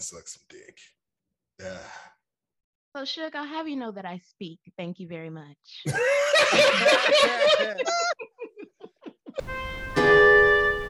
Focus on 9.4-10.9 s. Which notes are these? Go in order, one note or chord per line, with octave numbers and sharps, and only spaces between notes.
C5
G#4 B4 D5 G5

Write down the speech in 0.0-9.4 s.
suck some dick." Ah. So, Shook, I'll have you know that I speak. Thank you very much.